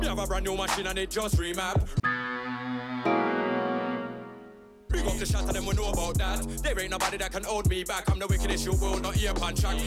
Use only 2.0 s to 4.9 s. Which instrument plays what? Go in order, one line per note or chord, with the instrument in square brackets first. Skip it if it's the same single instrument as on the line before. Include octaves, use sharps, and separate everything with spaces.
[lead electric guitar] B2 [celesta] D#6 G#6 A6
[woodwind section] F#3 A#3 [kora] G#3 [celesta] E4 F5 D7